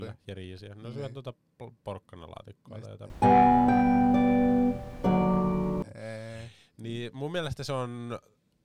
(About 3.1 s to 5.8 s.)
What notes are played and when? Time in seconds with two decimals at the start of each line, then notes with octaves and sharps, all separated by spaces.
3.22 B2 G3 B3 G#5
3.68 G5
4.14 D5
5.04 D#2 D3 F#3 D5